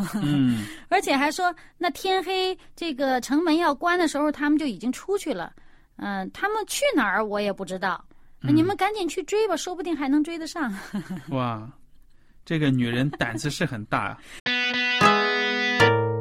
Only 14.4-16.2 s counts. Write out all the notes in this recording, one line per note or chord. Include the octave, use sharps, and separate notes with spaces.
B3
B3
G#3 G#4 E5
A2 A#4 D5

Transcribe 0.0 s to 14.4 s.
嗯， 而且还说，那天黑这个城门要关的时候，他们就已经出去了。嗯、他们去哪儿我也不知道。那你们赶紧去追吧，说不定还能追得上。哇，这个女人胆子是很大啊！